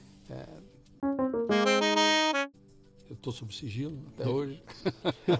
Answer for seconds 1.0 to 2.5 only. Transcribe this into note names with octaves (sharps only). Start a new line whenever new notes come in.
C#4
C4
A#3
G#3 A#3
C4
D#4
D#4
C#4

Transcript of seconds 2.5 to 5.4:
eu estou sob sigilo até hoje.